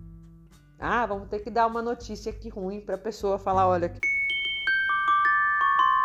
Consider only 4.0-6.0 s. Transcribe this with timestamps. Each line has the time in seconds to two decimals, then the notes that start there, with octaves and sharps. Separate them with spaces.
4.03 C#7
4.30 G7
4.45 G7
4.67 G6
4.89 D6
5.08 D6
5.25 A6
5.61 C#6
5.79 C6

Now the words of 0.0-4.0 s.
Ah, vamos ter que dar uma notícia aqui ruim para a pessoa falar, olha, que